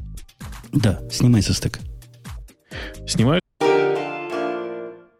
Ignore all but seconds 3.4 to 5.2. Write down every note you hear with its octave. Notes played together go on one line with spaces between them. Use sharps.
D3 F3 C4 D#4 G4 A#4
F4 A4
A2 F3 A#3 D4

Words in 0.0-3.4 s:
Да, снимай со стека. Снимаю